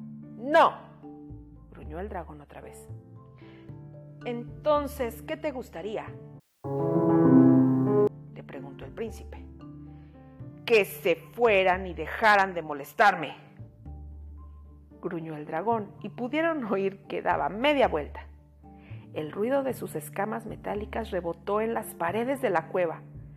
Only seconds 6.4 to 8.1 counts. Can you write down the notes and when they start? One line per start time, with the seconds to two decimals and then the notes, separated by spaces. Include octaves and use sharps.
6.64 C#3 C#4
6.79 E3 E4
6.94 F3 F4
7.09 E3 E4
7.25 C3 C4
7.86 G#3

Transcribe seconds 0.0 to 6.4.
No, gruñó el dragón otra vez. Entonces, ¿qué te gustaría?